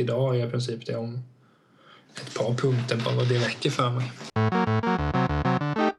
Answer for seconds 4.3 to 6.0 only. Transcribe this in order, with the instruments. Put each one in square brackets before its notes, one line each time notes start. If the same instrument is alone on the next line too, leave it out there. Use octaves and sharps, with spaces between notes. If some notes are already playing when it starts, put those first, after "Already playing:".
[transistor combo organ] A2
F#3 A#3
A2
F#3 A#3
D2
C3 F#3
D2
C3 F#3
D3
A3 D#4 G4